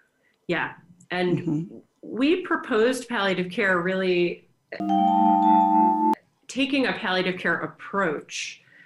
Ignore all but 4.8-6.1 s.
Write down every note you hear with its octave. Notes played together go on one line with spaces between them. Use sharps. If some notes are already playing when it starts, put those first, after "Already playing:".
Already playing: G3 D#4 F5
G5
A3
A5
D#4 A5
A5
A3
A5
F4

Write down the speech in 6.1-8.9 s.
taking a palliative care approach